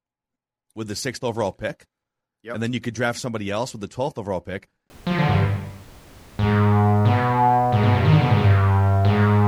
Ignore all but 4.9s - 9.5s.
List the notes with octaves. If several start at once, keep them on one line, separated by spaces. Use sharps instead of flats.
F3
D3
G2
G#2
B2
G#2
B2
G2
D#3
D3
B2
G#2
G2
G#2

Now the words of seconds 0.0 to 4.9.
with the sixth overall pick, Yep. and then you could draft somebody else with the twelfth overall pick.